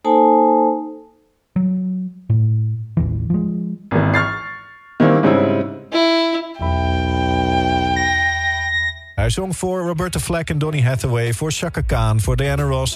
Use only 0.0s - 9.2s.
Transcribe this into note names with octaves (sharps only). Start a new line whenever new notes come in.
A#3 D#4 A4 C5 G#5 A5
F#3
A2
A1 D#2 E3
F3 G#3
G#1 E3
C#6 F6 A6 C7
D#3 E3 G3 A#3 C4
G#2 C#3 G3 C4 E4
E4
B1 E2 E5 G5 B5
A#6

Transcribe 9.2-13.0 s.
Hij zong voor Roberta Flack en Donny Hathaway, voor Chaka Khan, voor Diana Ross.